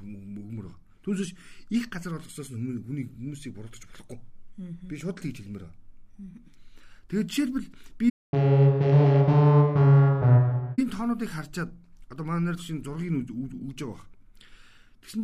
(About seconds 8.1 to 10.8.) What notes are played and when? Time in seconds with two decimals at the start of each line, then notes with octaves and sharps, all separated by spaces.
8.33 C#3
8.80 C#3
8.92 D3
9.04 C#3
9.27 D3
9.75 C#3
10.22 B2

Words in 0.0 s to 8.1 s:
өгмөр байна. Түүнээс их газар олгосоос хүний хүмүүсийг буруутгах болохгүй. Би шууд л хийж хэлмээр байна. Тэгээд жишээлбэл би